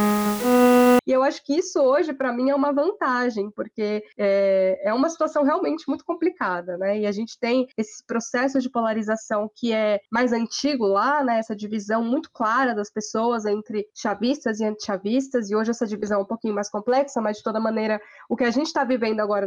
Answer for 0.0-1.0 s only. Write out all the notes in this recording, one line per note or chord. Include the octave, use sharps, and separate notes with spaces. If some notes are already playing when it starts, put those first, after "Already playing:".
Already playing: G#3
B3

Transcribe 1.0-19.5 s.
E eu acho que isso hoje, para mim, é uma vantagem, porque é, é uma situação realmente muito complicada, né? E a gente tem esse processo de polarização que é mais antigo lá, né? Essa divisão muito clara das pessoas entre chavistas e antichavistas, e hoje essa divisão é um pouquinho mais complexa, mas de toda maneira, o que a gente está vivendo agora